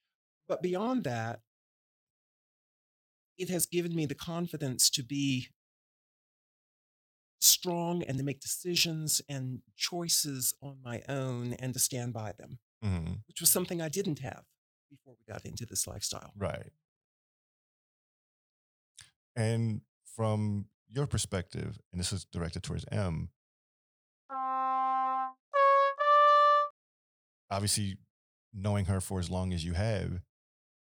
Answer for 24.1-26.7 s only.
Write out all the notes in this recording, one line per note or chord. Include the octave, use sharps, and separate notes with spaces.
C4
C#5
D5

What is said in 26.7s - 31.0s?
obviously knowing her for as long as you have,